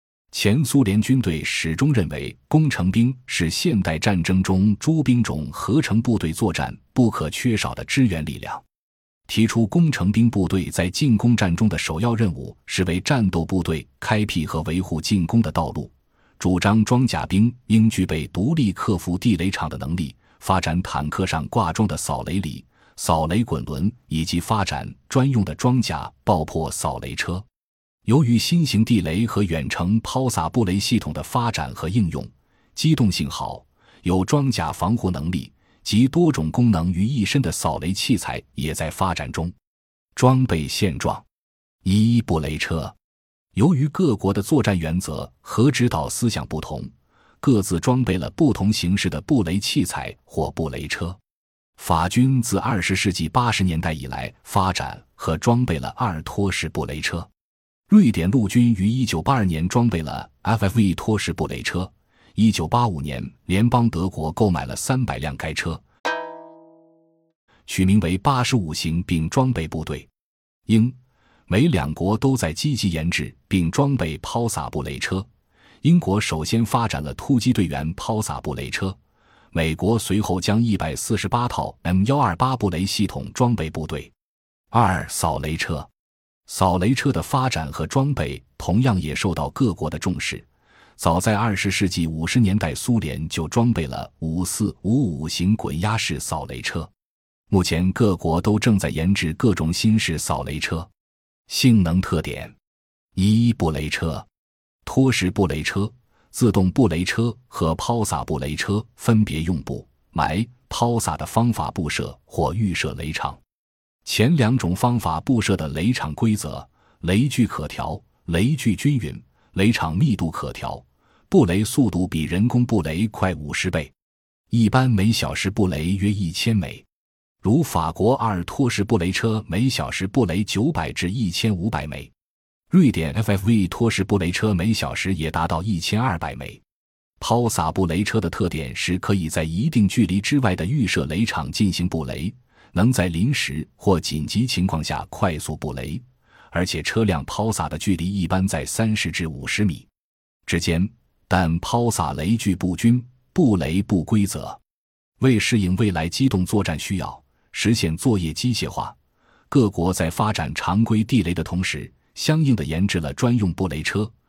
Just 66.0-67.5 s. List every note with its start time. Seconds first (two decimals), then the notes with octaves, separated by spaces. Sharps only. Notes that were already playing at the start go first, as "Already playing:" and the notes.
66.05 E3 D#4 E4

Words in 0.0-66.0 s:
前苏联军队始终认为，工程兵是现代战争中诸兵种合成部队作战不可缺少的支援力量，提出工程兵部队在进攻战中的首要任务是为战斗部队开辟和维护进攻的道路，主张装甲兵应具备独立克服地雷场的能力，发展坦克上挂装的扫雷犁、扫雷滚轮，以及发展专用的装甲爆破扫雷车。由于新型地雷和远程抛洒布雷系统的发展和应用，机动性好、有装甲防护能力及多种功能于一身的扫雷器材也在发展中。装备现状：一、布雷车。由于各国的作战原则和指导思想不同，各自装备了不同形式的布雷器材或布雷车。法军自二十世纪八十年代以来发展和装备了二拖式布雷车。瑞典陆军于一九八二年装备了 FFV 拖式布雷车。一九八五年，联邦德国购买了三百辆该车，